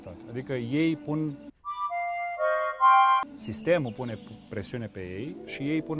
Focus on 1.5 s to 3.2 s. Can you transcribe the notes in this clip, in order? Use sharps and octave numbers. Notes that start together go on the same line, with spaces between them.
B5 D6
F5
C5 D#5 C#6 F6
G5 C6 C#6 F6